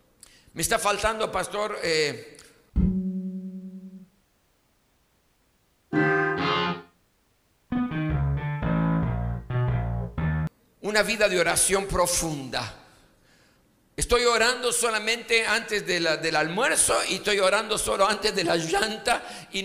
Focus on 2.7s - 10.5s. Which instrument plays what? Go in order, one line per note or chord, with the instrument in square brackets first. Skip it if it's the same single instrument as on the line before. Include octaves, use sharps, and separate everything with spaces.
[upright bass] F#3 G3
[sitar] G2 F3 [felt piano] D#3 B6 [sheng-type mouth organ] F4 G4
[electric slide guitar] F2 F4 [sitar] C#3 [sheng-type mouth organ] G#4
[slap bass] B3
D#3
C#2
D3
A1
A#1
B2
A#1
D#2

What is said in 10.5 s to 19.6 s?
una vida de oración profunda. Estoy orando solamente antes del almuerzo y estoy orando solo antes de la llanta y